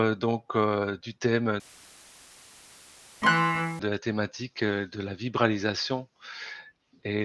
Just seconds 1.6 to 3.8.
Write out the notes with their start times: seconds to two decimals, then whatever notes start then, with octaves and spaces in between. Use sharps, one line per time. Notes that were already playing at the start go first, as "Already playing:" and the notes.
3.23 E3 C6 F#6